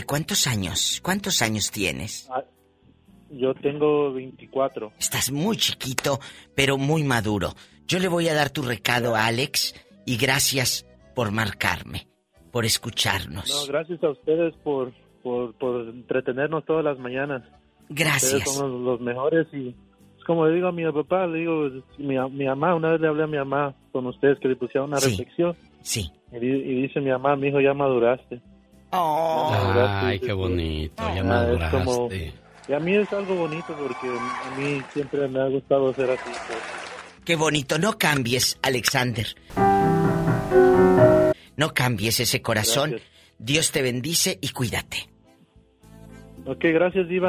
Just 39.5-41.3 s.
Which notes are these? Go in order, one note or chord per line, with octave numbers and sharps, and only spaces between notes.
G2 G4
E3
G1
G1
C4 F#4
F#2 F#4
F#1 D#4